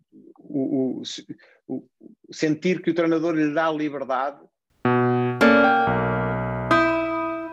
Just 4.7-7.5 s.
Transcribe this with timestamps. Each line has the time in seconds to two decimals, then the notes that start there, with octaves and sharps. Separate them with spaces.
4.85 B2
5.41 A#3 C#4 A4 D5
5.64 G5
5.87 B1
6.71 E4 D#6 G6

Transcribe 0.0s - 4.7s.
o, o, o, sentir que o treinador lhe dá liberdade